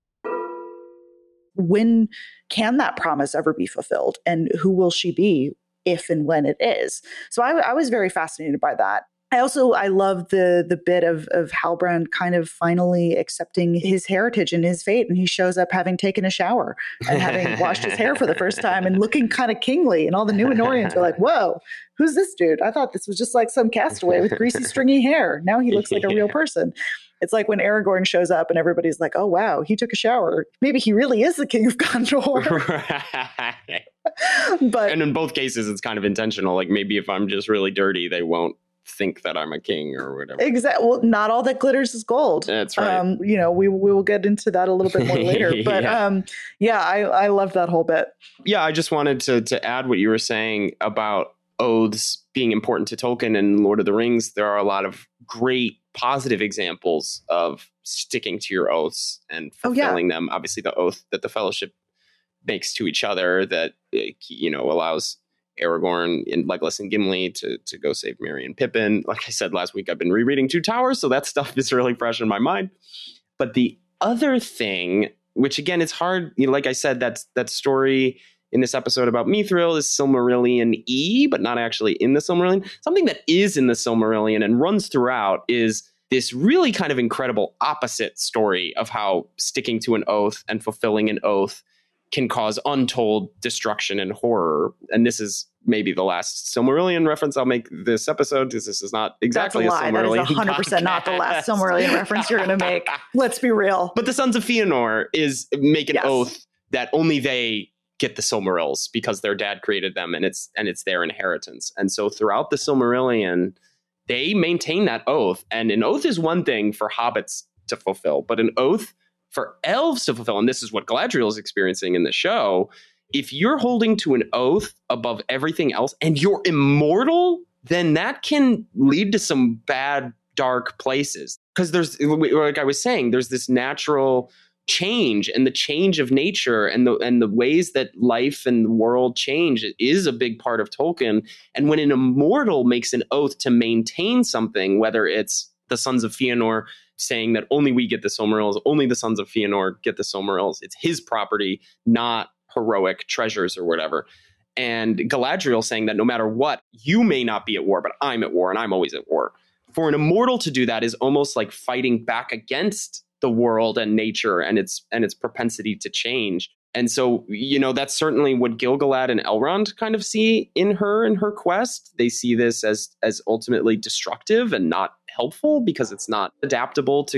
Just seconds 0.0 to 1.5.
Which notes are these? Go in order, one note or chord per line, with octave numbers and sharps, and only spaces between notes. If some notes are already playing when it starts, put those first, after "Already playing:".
F4 A4 B4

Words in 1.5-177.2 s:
When can that promise ever be fulfilled? And who will she be if and when it is? So I, I was very fascinated by that. I also I love the the bit of of Halbrand kind of finally accepting his heritage and his fate, and he shows up having taken a shower and having washed his hair for the first time and looking kind of kingly, and all the Numenorians are like, "Whoa, who's this dude? I thought this was just like some castaway with greasy, stringy hair. Now he looks like a real person." It's like when Aragorn shows up and everybody's like, "Oh wow, he took a shower. Maybe he really is the king of Gondor." but and in both cases, it's kind of intentional. Like maybe if I'm just really dirty, they won't think that I'm a king or whatever. Exactly. Well, not all that glitters is gold. That's right. Um, you know, we we will get into that a little bit more later. But yeah. um, yeah, I I love that whole bit. Yeah, I just wanted to to add what you were saying about oaths being important to Tolkien and Lord of the Rings. There are a lot of great positive examples of sticking to your oaths and fulfilling oh, yeah. them. Obviously, the oath that the Fellowship makes to each other that you know allows Aragorn in Legolas and Gimli to to go save Merry and Pippin. Like I said last week, I've been rereading Two Towers, so that stuff is really fresh in my mind. But the other thing, which again, it's hard. You know, like I said, that's that story in this episode about Mithril is Silmarillion E, but not actually in the Silmarillion. Something that is in the Silmarillion and runs throughout is this really kind of incredible opposite story of how sticking to an oath and fulfilling an oath can cause untold destruction and horror. And this is maybe the last Silmarillion reference I'll make this episode because this is not exactly That's a, lie. a Silmarillion. That is 100% not the last Silmarillion reference you're going to make. Let's be real. But the Sons of Fëanor is make an yes. oath that only they get the Silmarils because their dad created them and it's and it's their inheritance. And so throughout the Silmarillion, they maintain that oath. And an oath is one thing for hobbits to fulfill, but an oath for elves to fulfill, and this is what Galadriel is experiencing in the show, if you're holding to an oath above everything else and you're immortal, then that can lead to some bad, dark places. Because there's, like I was saying, there's this natural change and the change of nature and the and the ways that life and the world change is a big part of Tolkien. And when an immortal makes an oath to maintain something, whether it's the Sons of Fëanor saying that only we get the Silmarils, only the Sons of Fëanor get the Silmarils. It's his property, not heroic treasures or whatever. And Galadriel saying that no matter what, you may not be at war, but I'm at war and I'm always at war. For an immortal to do that is almost like fighting back against the world and nature and its and its propensity to change. And so, you know, that's certainly what Gil-galad and Elrond kind of see in her and her quest. They see this as as ultimately destructive and not helpful because it's not adaptable to